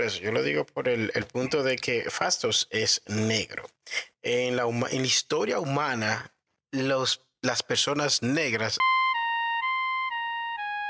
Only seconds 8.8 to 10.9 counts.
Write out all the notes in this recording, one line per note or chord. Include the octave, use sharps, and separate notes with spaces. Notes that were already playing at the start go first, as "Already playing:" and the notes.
Already playing: C6
A#5
C6
A#5
G#5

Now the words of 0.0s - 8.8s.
eso. Yo lo digo por el, punto de que Fastos es negro. En la, en la historia humana, los, las personas negras